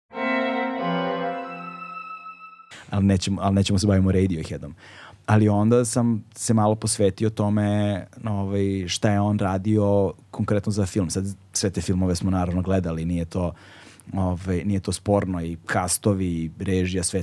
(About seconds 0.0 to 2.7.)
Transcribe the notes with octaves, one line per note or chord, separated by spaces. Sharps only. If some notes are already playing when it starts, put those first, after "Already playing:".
A#3 C4 A#4 E5 F#5
F3 C4 F4 G4 B4 C#5
E6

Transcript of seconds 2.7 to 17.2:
ali nećemo, ali nećemo se bavimo Radioheadom ali onda sam se malo posvetio tome ovaj, šta je on radio konkretno za film. Sad sve te filmove smo naravno gledali, nije to, ovaj, nije to sporno i kastovi, režija, sve